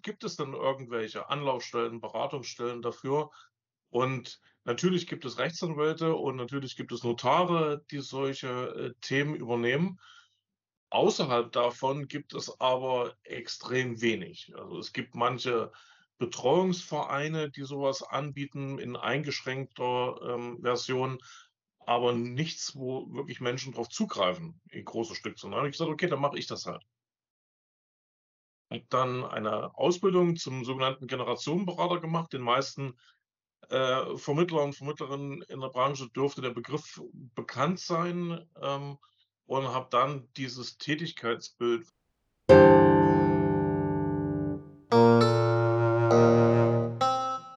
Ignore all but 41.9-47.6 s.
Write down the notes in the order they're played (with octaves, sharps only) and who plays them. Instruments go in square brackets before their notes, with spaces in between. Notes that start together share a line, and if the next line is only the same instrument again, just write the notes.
[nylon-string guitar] D2 G2 D3 E3 G4 C5
[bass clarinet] A#2 [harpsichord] A#3
[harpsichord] A4
D#2
C4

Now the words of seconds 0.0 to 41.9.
gibt es denn irgendwelche Anlaufstellen, Beratungsstellen dafür? Und natürlich gibt es Rechtsanwälte und natürlich gibt es Notare, die solche äh, Themen übernehmen. Außerhalb davon gibt es aber extrem wenig. Also es gibt manche Betreuungsvereine, die sowas anbieten in eingeschränkter ähm, Version, aber nichts, wo wirklich Menschen drauf zugreifen in große Stückzahlen. Dann habe ich gesagt, okay, dann mache ich das halt. Und dann eine Ausbildung zum sogenannten Generationenberater gemacht. Den meisten äh, Vermittler und Vermittlerinnen in der Branche dürfte der Begriff bekannt sein ähm, und habe dann dieses Tätigkeitsbild,